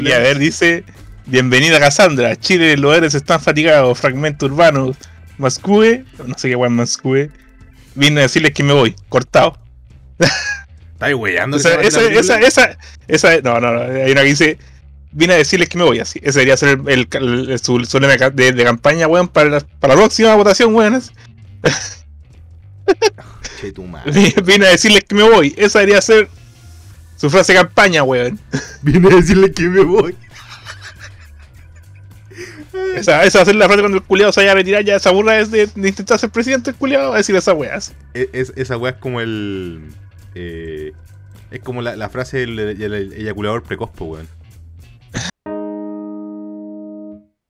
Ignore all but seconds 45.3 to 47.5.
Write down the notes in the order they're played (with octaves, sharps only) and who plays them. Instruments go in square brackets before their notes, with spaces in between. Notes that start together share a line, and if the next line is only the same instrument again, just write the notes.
[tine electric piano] G#3 D#4 D#5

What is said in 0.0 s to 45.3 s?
Aquí, a ver, dice: Bienvenida Cassandra. Chile, los héroes están fatigados. Fragmento urbano. Mascue. No sé qué weón Mascue. Vine a decirles que me voy. Cortado. Estáis weyando. Esa, esa, película? esa, esa, no, no, no, hay una que dice, vine a decirles que me voy así. Ese debería ser el, el- el- su, su lema de, de campaña, weón, para la, para la próxima votación, weón. Che, tu madre. Vine a decirles que me voy. Esa debería ser su frase de campaña, weón. Vine a decirle que me voy. Esa, esa va a ser la frase cuando el culiado se vaya a retirar, ya se aburra de, de intentar ser presidente, el culiado va a decir esas weas. Es, es- esa weá es como el. Eh, es como la, la frase del, del- del eyaculador precoz, po, weón.